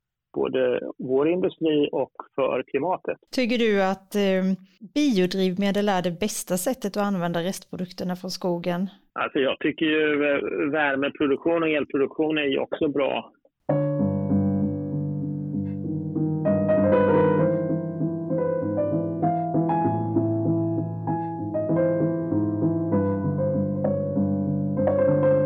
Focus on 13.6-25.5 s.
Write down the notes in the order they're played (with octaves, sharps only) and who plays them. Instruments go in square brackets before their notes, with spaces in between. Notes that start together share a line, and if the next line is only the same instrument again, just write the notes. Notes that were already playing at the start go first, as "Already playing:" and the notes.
[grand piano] D3 C#5
G2
G2
G2
D3
D3
G2
D#3
D#3
G2 D#5
D#5
G2
C5
B4
D#3 A#4
B4
E3 C5
E3
E3
E3 C5
B4
C5
G#2
D5
E3
E3 F5
E3
G#5
A2
A2
E3
E3
E3 G#5
G#2
D#5
E3
C5
E3
G#2
E3
G2 B4
D3
C5
G2
C5
G2 C#5
G2
D3
G2 C5
C#5
C5
D3
C5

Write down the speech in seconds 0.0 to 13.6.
både vår industri och för klimatet. Tycker du att eh, biodrivmedel är det bästa sättet att använda restprodukterna från skogen? Alltså jag tycker ju eh, värmeproduktion och elproduktion är ju också bra